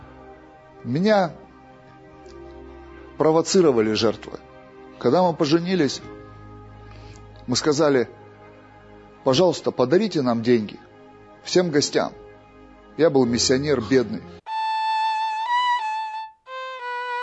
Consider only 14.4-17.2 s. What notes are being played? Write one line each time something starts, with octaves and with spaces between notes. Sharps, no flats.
A5
B5
A5
C5
B4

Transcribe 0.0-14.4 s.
Меня провоцировали жертвы. Когда мы поженились, мы сказали, пожалуйста, подарите нам деньги всем гостям. Я был миссионер бедный.